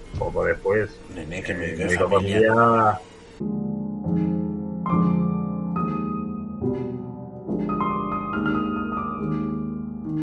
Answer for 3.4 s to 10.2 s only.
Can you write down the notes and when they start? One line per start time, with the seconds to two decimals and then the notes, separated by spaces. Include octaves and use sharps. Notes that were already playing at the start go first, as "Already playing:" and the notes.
Already playing: D#2 D3 F3 G#3
4.04 F2 D#3 G#3
4.86 C6
4.90 F2 D3 F3 G#3 D6
5.76 D#2 D#3 G#3 D#6
6.61 C2 B2 G3
7.47 G1 G2 F3 G#3
7.69 D#6
7.80 C6
7.91 D6
8.12 D#6
8.33 D#2 D#3 G#3 F6
8.46 F6
8.55 D#6
8.76 D#6
8.92 D#6
8.97 D6
9.18 D#2 D#3 G#3
10.05 D#3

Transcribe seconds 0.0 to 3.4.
Poco después. Nene, que Eh, médico de médico de familia. familia-